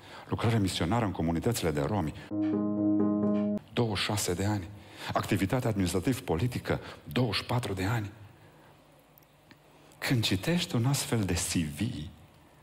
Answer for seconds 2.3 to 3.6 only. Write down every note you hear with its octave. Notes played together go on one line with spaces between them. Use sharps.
G#2
G#3
G#2
G#3
G#3